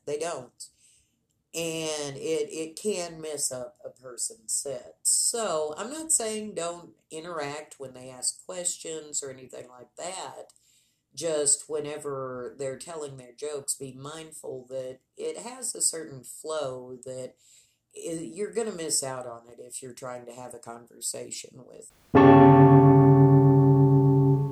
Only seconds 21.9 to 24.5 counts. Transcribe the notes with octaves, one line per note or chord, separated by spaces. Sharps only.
G1 C#3 G4 A5 C#6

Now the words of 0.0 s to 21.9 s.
They don't and it it can mess up a person's set. So I'm not saying don't interact when they ask questions or anything like that. Just whenever they're telling their jokes, be mindful that it has a certain flow that you're going to miss out on it if you're trying to have a conversation with